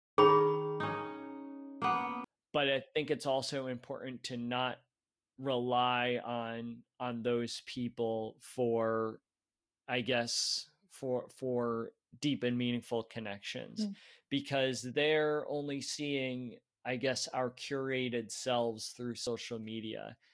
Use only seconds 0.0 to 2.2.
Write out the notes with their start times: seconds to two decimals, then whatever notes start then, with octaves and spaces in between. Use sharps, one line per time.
0.18 D#3 G#4 B5
0.80 C#4 D#4
1.82 A#3 B3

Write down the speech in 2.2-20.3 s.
but I think it's also important to not rely on on those people for I guess for for deep and meaningful connections mm. because they're only seeing I guess our curated selves through social media.